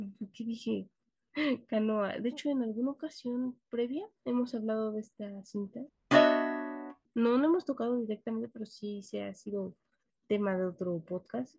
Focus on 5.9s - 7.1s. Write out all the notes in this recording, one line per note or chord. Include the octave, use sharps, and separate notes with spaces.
B3 D4 F#4 C#5 D#5 E5